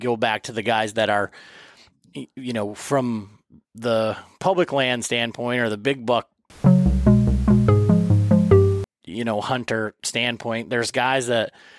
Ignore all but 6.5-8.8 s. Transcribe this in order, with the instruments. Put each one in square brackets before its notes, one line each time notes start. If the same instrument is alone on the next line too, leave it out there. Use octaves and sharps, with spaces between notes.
[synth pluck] C#3 F#3
C2
B2 G#3
C2
B2 G#3
G#2 G#4
F3 G#3
G#2
F3 G#3
G2 G4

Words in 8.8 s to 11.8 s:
you know hunter standpoint there's guys that